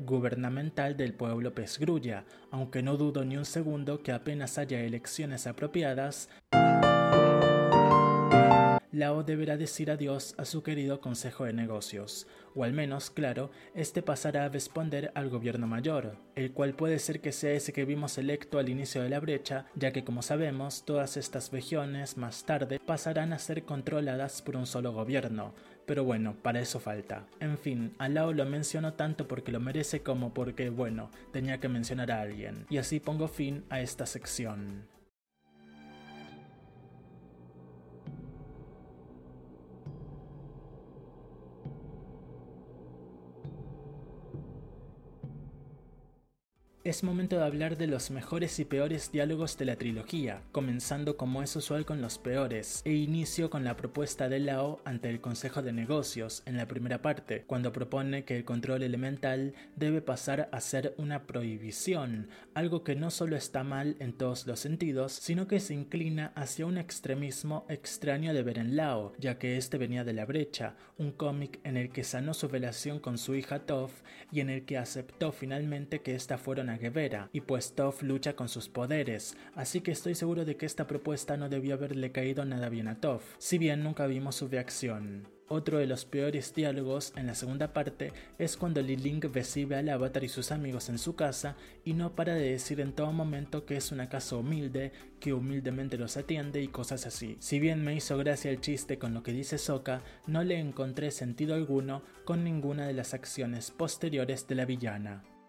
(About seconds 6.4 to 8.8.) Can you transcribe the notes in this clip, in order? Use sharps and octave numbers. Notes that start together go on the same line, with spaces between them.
C3 E3 A3 F5
D5
D3 F3 A#3 D5
D5
D3 G3 A#3 A#5
C6
C3 G3 A#3 F5
A5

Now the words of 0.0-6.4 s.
gubernamental del pueblo pesgrulla, aunque no dudo ni un segundo que apenas haya elecciones apropiadas,